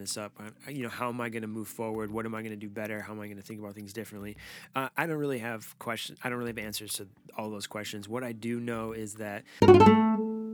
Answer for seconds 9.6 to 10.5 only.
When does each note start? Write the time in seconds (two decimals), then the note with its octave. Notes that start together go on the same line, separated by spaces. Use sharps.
9.62 A#4
9.68 F#4
9.74 F4
9.80 A4
9.86 A3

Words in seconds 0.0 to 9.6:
this up. You know, how am I going to move forward? What am I going to do better? How am I going to think about things differently? Uh, I don't really have questions. I don't really have answers to all those questions. What I do know is that.